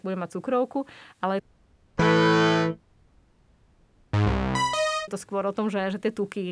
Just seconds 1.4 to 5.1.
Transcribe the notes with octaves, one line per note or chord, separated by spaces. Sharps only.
A2 E3 A3 B4
G#2
C2
B5
D#5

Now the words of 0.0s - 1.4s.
budem mať cukrovku, ale